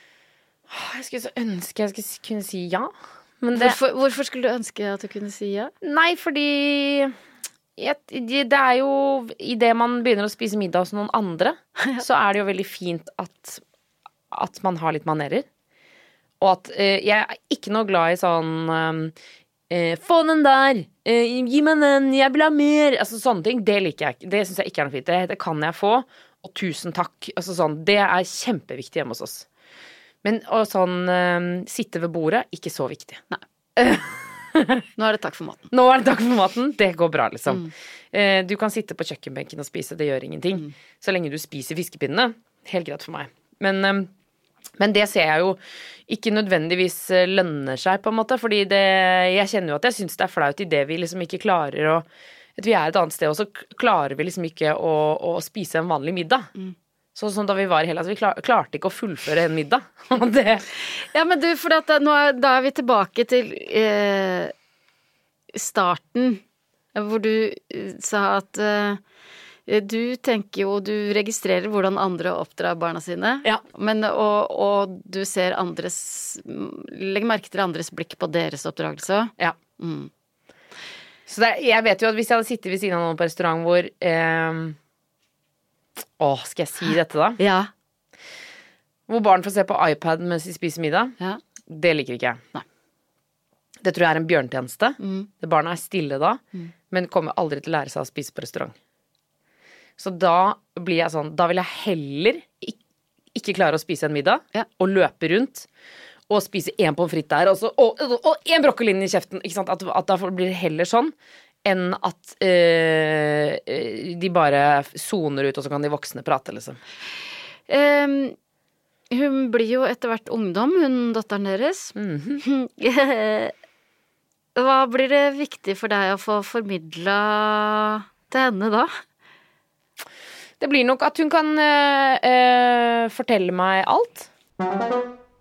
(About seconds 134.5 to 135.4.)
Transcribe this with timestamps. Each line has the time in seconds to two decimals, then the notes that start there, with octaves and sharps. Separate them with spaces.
134.59 F#3
134.70 G3
134.80 A#3
134.90 B3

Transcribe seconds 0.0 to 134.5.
Jeg skulle så ønske jeg skulle kunne si ja. Men det Hvorfor, hvorfor skulle du ønske at du kunne si ja? Nei, fordi det er jo Idet man begynner å spise middag hos noen andre, så er det jo veldig fint at, at man har litt manerer. Og at eh, jeg er ikke noe glad i sånn eh, Få den der! Eh, gi meg den! Jeg vil ha mer! Altså Sånne ting. Det liker jeg ikke. Det syns jeg ikke er noe fint. Det, det kan jeg få. Og tusen takk. Altså sånn, Det er kjempeviktig hjemme hos oss. Men å sånn eh, sitte ved bordet, ikke så viktig. Nei. Nå er det takk for maten. Nå er det takk for maten. Det går bra, liksom. Eh, du kan sitte på kjøkkenbenken og spise, det gjør ingenting. Så lenge du spiser fiskepinnene. Helt greit for meg. Men, eh, men det ser jeg jo ikke nødvendigvis eh, lønner seg, på en måte. Fordi det, jeg kjenner jo at jeg syns det er flaut idet vi liksom ikke klarer å at Vi er et annet sted, og så klarer vi liksom ikke å, å spise en vanlig middag. Sånn som da vi var i Hellas. Vi klar, klarte ikke å fullføre en middag. Ja, men du, for at da- nå er, da er vi tilbake til eh, starten, hvor du eh, sa at eh, du tenker jo, du registrerer hvordan andre oppdrar barna sine, Ja. men, og, og du ser andres Legger merke til andres blikk på deres oppdragelse Ja. Ja. Så det, jeg vet jo at hvis jeg hadde sittet ved siden av noen på restaurant hvor eh, Å, skal jeg si dette, da? Ja. Hvor barn får se på iPad mens de spiser middag. ja. Det liker ikke jeg. Nei. Det tror jeg er en bjørnetjeneste. Det Barna er stille da, men kommer aldri til å lære seg å spise på restaurant. Så da blir jeg sånn Da vil jeg heller ik ikke klare å spise en middag Ja. og løpe rundt og spise én pommes frites der og, så- og, og én brokkoli inn i kjeften. At, at da blir det heller sånn enn at eh, de bare soner ut, og så kan de voksne prate, liksom. Um, hun blir jo etter hvert ungdom, hun datteren deres. Mhm. Hva blir det viktig for deg å få formidla til henne da? Det blir nok at hun kan eh, eh, fortelle meg alt,